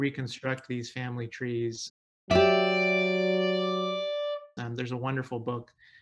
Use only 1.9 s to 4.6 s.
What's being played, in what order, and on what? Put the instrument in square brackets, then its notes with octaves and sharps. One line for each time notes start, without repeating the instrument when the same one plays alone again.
[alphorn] F#3 [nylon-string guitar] G4 E5 [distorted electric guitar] D5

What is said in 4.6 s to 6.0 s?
Um, there's a wonderful book